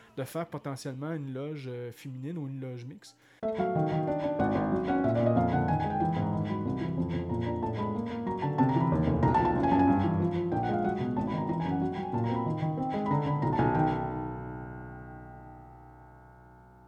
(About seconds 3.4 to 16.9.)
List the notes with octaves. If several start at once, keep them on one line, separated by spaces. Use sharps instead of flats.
A3 E5
F#3 F5
D#3
D#3
D4
D4
G#1 F#5
G#1
F#3
C#4 F#5
A#2 E5
D5
A#2
D#5
F2 F5
D3 F#5
D#3 G#5
G#5
G#3
G5
E3 G5
G#2
A#5
D#3 B5
F#3 B5
C2
E3
F2
F2
A#2 A#5
D4 A#5
A2 A5
G#3 B5
A#3
A#3
F#3 A#5
D3 A5
C3 A5
A#5
E3 B5
D#2
F1
B1 A#5
A5
F3
A5
F#1
G#5
F#2 A5
G#5
G2
E3
F3
F3
A#1 G5
F#5
G#3 F5
F#3 F#5
B2
G#1 A5
B5
D#3 A#5
E3 A#5
G#5
F#2
F#5
F#3 F#5
G5
F#3
G#5
A#2 A5
A#5
C4 B5
D#3
D#3
C4
G#3
B5
D3 A#5
D3 B5
B1 A#5
A5
B1 G#5
D#3 G5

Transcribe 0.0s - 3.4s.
faire potentiellement une loge féminine ou une loge mixte.